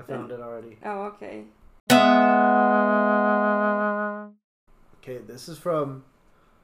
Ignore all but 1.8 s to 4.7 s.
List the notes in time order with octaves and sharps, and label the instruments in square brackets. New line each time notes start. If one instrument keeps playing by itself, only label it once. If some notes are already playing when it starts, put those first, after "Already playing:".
[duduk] G#3 [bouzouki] B3 E5